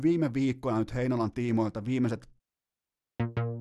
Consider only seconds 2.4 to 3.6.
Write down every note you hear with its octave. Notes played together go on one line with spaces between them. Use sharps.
A#2
A#2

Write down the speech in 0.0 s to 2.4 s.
viime viikkoina nyt Heinolan tiimoilta viimeiset